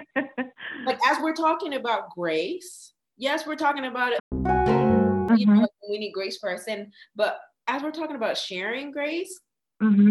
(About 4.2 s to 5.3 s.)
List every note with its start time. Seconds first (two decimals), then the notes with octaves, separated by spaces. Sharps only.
4.32 C2
4.45 F#4 G#5
4.66 C#3 A3 A#4 C5
4.90 G2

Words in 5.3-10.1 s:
Mm-hmm. You know, we need grace for our sin, but as we're talking about sharing grace, mm-hmm.